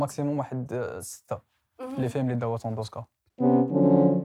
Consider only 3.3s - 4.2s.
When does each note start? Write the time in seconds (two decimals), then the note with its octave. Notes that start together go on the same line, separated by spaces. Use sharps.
3.40 C3 B3 C#4
3.71 D3 F3 F#3 C#4